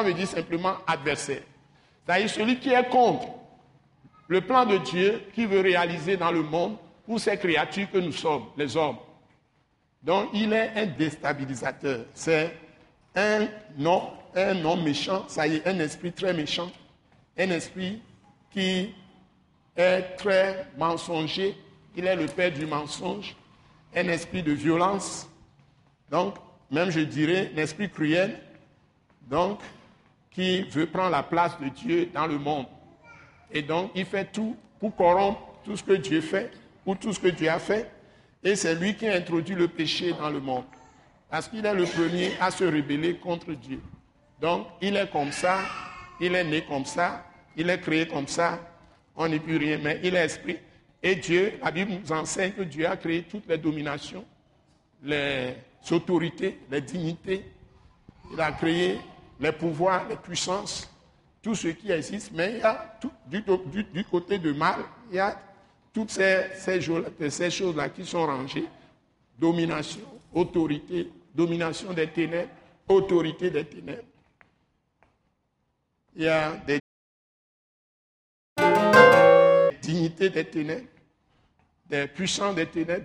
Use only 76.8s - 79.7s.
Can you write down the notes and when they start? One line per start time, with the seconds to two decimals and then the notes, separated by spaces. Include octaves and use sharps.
78.58 F3 D4 G#4
78.75 F3 G#3
78.93 D3 B3 C#4 C5 F5
79.12 E3 G4 C#5